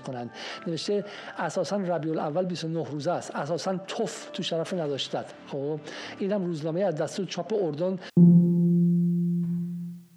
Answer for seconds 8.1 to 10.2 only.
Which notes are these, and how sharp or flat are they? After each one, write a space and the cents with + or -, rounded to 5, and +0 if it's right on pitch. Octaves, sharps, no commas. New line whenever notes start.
F3 -15